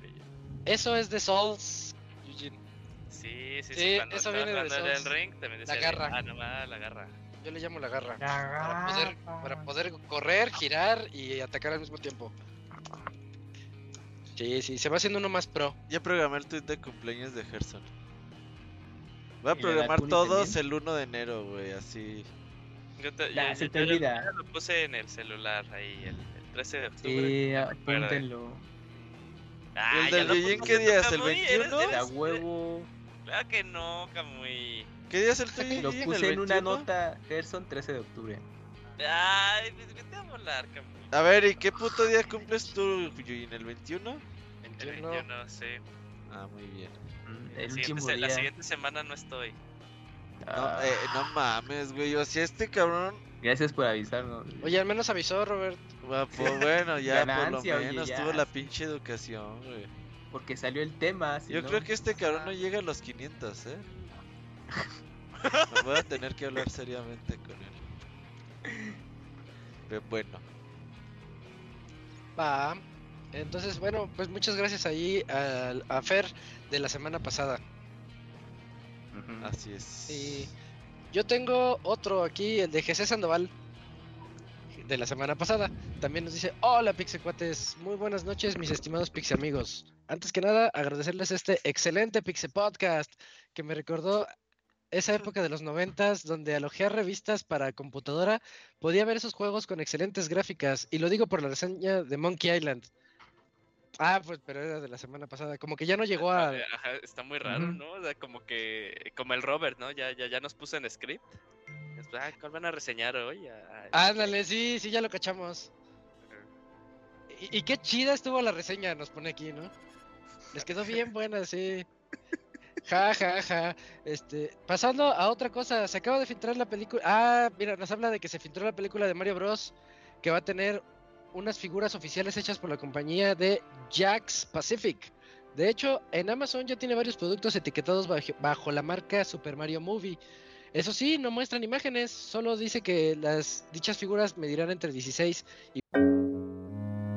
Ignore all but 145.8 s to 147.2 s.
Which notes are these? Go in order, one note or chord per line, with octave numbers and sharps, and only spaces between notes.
F#2 C#4 G#4 C#5 E5
F#2
G#2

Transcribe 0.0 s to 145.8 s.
Eso es de Souls, Eugene. Sí, sí, sí. Sí, cuando eso viene de jugando en el ring también decía de, garra. ah, no la garra. Yo le llamo la garra. La Para poder, para poder correr, girar y atacar al mismo tiempo. Sí, sí, se va haciendo uno más pro. Ya programé el tweet de cumpleaños de Gerson. Voy a ¿Y la programar todos también? el 1 de enero, güey, así. Yo te, Nah, yo- se yo- te yo- olvida. lo puse en el celular ahí el, el 13 de octubre. Sí, apúntenlo. Ah, ¿El ya del pusiste qué día es? ¿El Camuy, 21? eres- eres- A huevo. Claro que no, Camuy. ¿Qué día es el tuyo? Lo puse ¿El en una 21? nota, Gerson, 13 de octubre. Ay, pues vete a volar, Camuy. A ver, ¿y qué puto día cumples tú, Yujin? ¿El 21? El 21. 21, sí. Ah, muy bien. Mm, La El siguiente, último se- la día. siguiente semana no estoy. No, Ah, eh, no mames, güey. O sea, este cabrón. Gracias por avisarnos. Oye, al menos avisó Robert. va, pues, bueno, ya Ganancia, por lo oye, menos ya. tuvo la pinche educación, güey. Porque salió el tema. si Yo no- creo que este cabrón no llega a los 500, ¿eh? Me voy a tener que hablar seriamente con él. Pero bueno, Va. Entonces, bueno, pues muchas gracias ahí al- a, Fer de la semana pasada. Así es. Y yo tengo otro aquí, el de José Sandoval. De la semana pasada. También nos dice: Hola, Pixecuates. Muy buenas noches, mis estimados Pixe amigos. Antes que nada, agradecerles este excelente Pixe Podcast que me recordó esa época de los noventas donde al ojear revistas para computadora podía ver esos juegos con excelentes gráficas. Y lo digo por la reseña de Monkey Island. Ah, pues, pero era de la semana pasada. Como que ya no llegó a. Ajá, está muy raro. ¿no? O sea, como que. Como el Robert, ¿no? Ya, ya, ya nos puso en script. Ah, ¿Cuál van a reseñar hoy? Ah, Ándale, sí, sí, ya lo cachamos. Y, y qué chida estuvo la reseña, nos pone aquí, ¿no? Les quedó bien buena, sí. Ja, ja, ja. Este, pasando a otra cosa, se acaba de filtrar la película. Ah, mira, nos habla de que se filtró la película de Mario Bros. que va a tener unas figuras oficiales hechas por la compañía de Jax Pacific. De hecho, en Amazon ya tiene varios productos etiquetados bajo, bajo la marca Super Mario Movie. Eso sí, no muestran imágenes, solo dice que las dichas figuras medirán entre 16 y